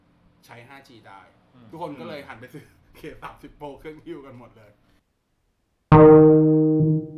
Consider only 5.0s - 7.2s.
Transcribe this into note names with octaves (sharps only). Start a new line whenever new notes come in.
D#3